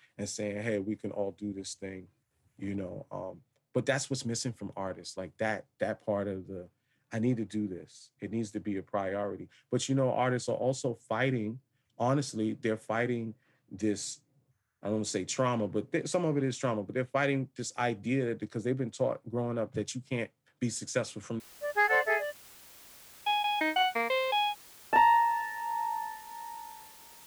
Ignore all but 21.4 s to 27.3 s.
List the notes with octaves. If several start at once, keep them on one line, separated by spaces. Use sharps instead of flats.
D5
G#4 G#5 G#6
A4 C5 D5 F#5
G#4 A4 E5
D5
G#5
G#5
D#4
F#5
A#3
C5
G#5
A5 A#5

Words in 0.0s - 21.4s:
and saying, hey, we can all do this thing, you know. Um, but that's what's missing from artists, like that, that part of the I need to do this. It needs to be a priority. But you know, artists are also fighting, honestly, they're fighting this I don't want to say trauma, but they, some of it is trauma, but they're fighting this idea because they've been taught growing up that you can't be successful from